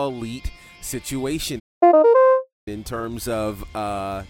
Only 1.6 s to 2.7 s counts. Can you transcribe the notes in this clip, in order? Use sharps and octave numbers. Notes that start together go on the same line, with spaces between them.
F4
D#4
A#4
C5